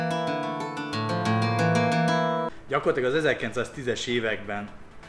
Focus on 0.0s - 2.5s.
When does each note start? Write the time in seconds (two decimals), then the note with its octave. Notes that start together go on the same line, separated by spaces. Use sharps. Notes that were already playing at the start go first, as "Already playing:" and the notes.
Already playing: E3 A#3
0.10 E4
0.27 D3
0.43 A3
0.60 A4
0.77 D4
0.93 A2
1.09 F3
1.25 A2
1.42 A#3
1.59 E3
1.75 A#3
1.92 E3
2.08 E4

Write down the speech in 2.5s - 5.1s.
Gyakorlatilag az 1910-es években